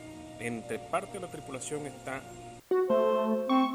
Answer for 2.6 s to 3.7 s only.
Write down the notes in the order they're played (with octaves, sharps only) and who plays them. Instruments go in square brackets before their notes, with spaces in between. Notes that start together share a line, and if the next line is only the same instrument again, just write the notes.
[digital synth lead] F#4
[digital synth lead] A3 [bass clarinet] C5
[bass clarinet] C4 [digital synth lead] C#6